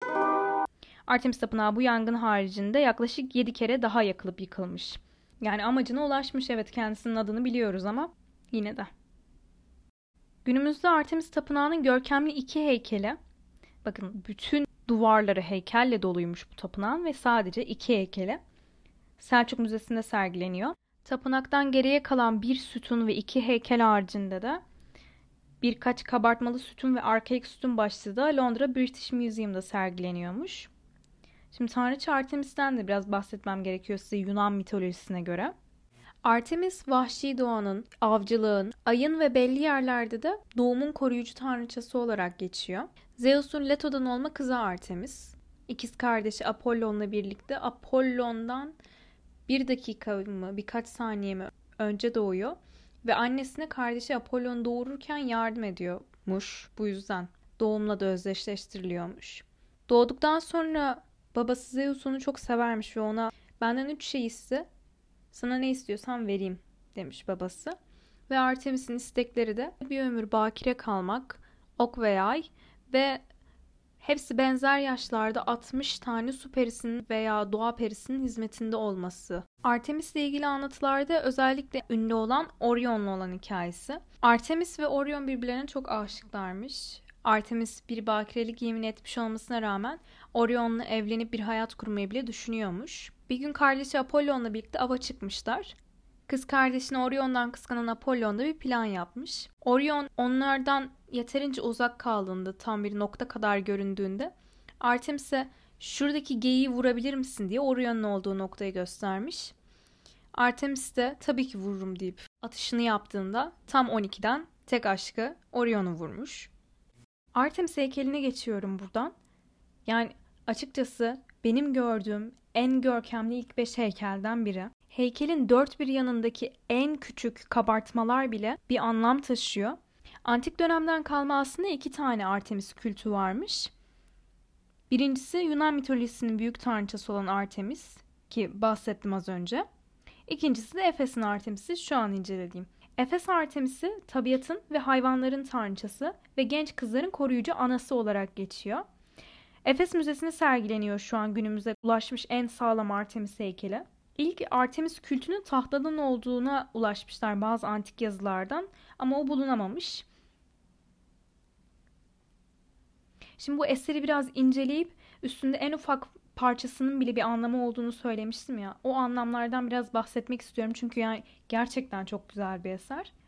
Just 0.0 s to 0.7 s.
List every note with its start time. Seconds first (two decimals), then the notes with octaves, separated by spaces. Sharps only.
0.02 B4
0.08 D#4
0.15 G4
0.21 D#4